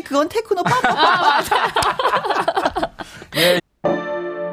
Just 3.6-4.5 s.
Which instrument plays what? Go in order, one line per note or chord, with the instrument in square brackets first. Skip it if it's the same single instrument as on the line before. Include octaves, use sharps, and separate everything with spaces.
[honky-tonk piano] F3 A3 D4 D5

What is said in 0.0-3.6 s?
그건 테크노 빠빠빠. 아, 네,